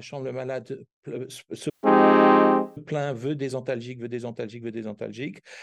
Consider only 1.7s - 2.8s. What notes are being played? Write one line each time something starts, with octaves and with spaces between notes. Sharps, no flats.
F3 G#3 C4 D#4 G4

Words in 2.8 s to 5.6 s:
plaint, veut des antalgiques, veut des antalgiques, veut des antalgiques.